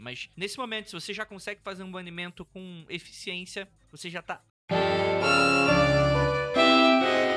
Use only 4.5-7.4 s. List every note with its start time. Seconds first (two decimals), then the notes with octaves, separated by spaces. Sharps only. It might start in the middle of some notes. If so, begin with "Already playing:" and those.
4.71 F3 G3 A4 D#5
5.23 C#3 E6 F6
5.68 C#2 D4 D5
6.14 B4
6.56 C4 E4 G4 E5
7.01 C4 F#4 G#4 D#5 F#5